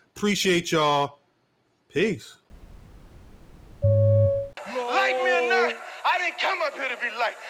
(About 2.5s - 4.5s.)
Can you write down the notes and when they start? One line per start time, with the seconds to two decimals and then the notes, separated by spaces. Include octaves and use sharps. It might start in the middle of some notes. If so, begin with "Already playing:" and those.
3.84 G#2 C#5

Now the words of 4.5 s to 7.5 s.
Like me or not, I didn't come up here to be liked.